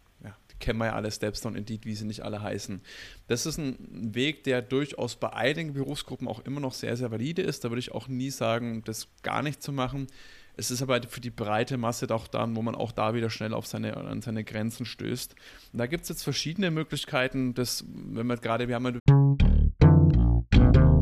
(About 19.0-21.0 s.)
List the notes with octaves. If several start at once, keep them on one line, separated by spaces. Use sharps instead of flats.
C#3
D1
F2 D3 E3
A#1
D#1 A1 B2
D#1 D#2 C3